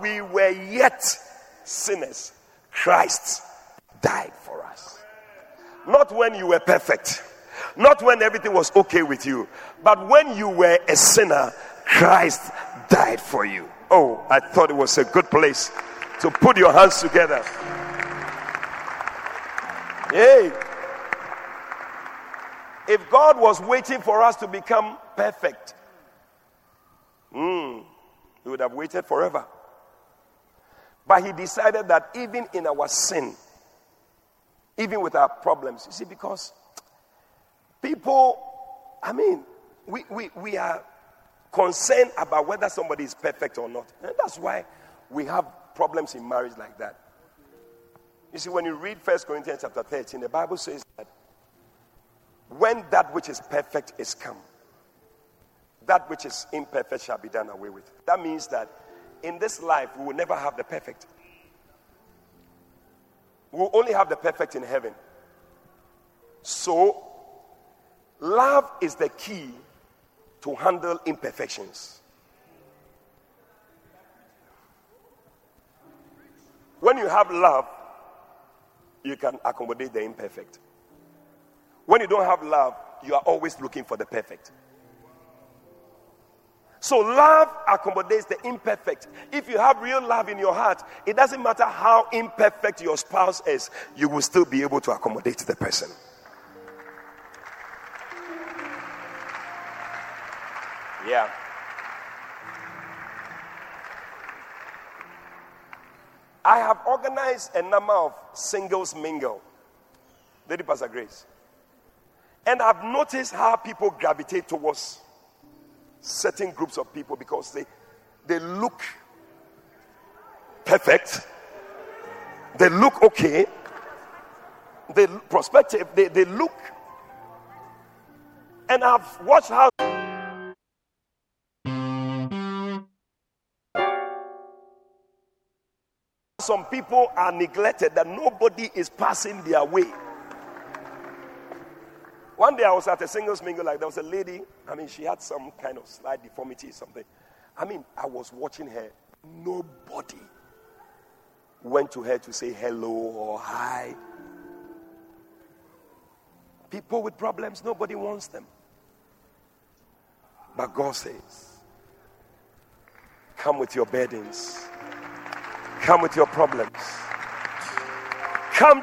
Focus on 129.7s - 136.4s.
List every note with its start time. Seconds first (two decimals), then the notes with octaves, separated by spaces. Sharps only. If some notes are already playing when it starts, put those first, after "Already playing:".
129.79 G#1 F#3 D#4 F#4 G4 C5 G5 G6
131.66 C3
132.32 G3
133.75 F#4 G4 C#5 D5 F5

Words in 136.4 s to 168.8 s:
some people are neglected, that nobody is passing their way. One day I was at a singles mingle, like there was a lady, I mean, she had some kind of slight deformity, something. I mean, I was watching her. Nobody went to her to say hello or hi. People with problems, nobody wants them. But God says, Come with your burdens, come with your problems, come